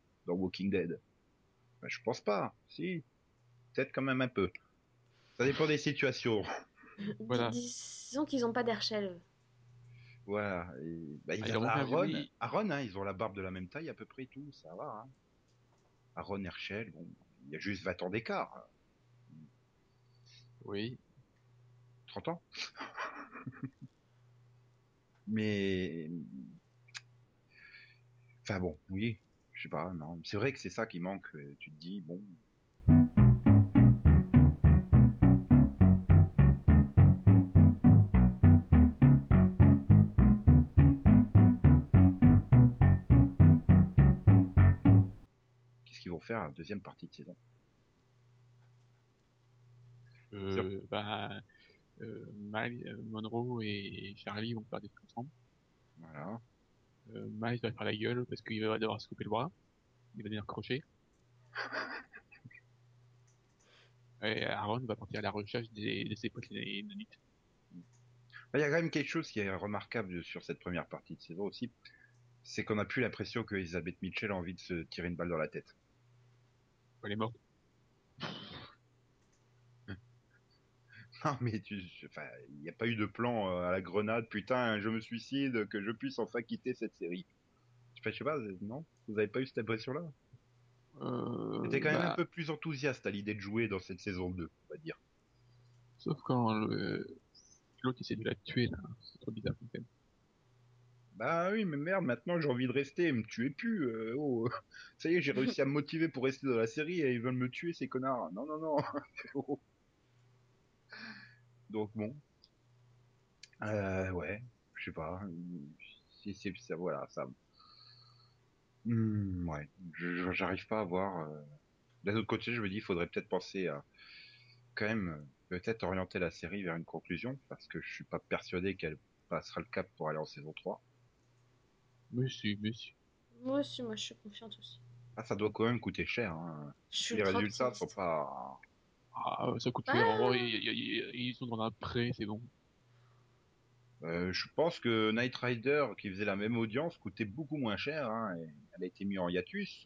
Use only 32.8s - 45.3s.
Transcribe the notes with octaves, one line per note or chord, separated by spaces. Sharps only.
F#2 D#3 B3
B1 B2 G#3
G#2 G#3 C#4
B1 B2 G#3 C#4
D#2 C#3 F#3
D#2 C#3 B3
D#2 C#3 F#3
C#2 B2 G#3 B3
B1 B2 F#3 C#4
C#2 C#3 B3
F#1 F#2 F#3
F#1 F#2 D#3
C#2 C#3 F#3
D#2 C#3 G#3
G#1 F#2 C#3 F#3
G#2 F#3 C#4
F#2 D#3 G#3 B3
G#2 D#3 F#3 B3
B1 B2 F#3
F#2 D#3 B3
D#2 D#3 G#3 B3
C#2 C#3 B3
F#1 F#2 F#3
F#2 C#3 G#3 C#4
G#2 D#3 G#3
B1 B2 G#3
D#2 C#3 B3
D#2 C#3 G#3 C#4
G#1 G#2 G#3 B3
G#2 F#3 B3
D#2 C#3 B3
F#1 F#2 F#3 C#4
G#1 F#2 D#3 B3
C#2 B2 B3
F#1 F#2 C#3
C#2 B2 F#3 C#4
F#2 D#3 B3
F#1 F#2 D#3 F#3
C#2 C#3 F#3
G#2 F#3 C#4
F#1 F#2 C#3
G#2 F#3 C#4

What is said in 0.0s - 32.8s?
dans Walking Dead. Ben, je pense pas, si. Peut-être quand même un peu. Ça dépend des situations. Voilà. Disons qu'ils ont pas d'air-shell. Voilà. Et, ils Ah, ils ont Aaron, vu. Aaron, hein, ils ont la barbe de la même taille à peu près tout, ça va. Hein. Aaron Herschel, bon, il y a juste 20 ans d'écart. Oui. 30 ans. Mais, enfin bon, oui, je sais pas, non. C'est vrai que c'est ça qui manque. euh, Tu te dis, bon,